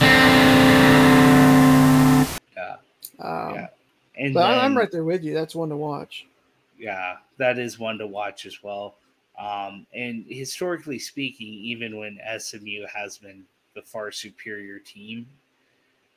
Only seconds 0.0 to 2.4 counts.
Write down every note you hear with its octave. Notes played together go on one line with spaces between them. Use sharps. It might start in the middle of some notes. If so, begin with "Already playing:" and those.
D3 C4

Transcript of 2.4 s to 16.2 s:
Yeah. Um, Yeah. And but I- I'm right there with you. That's one to watch. Yeah, that is one to watch as well. Um, and historically speaking, even when SMU has been the far superior team,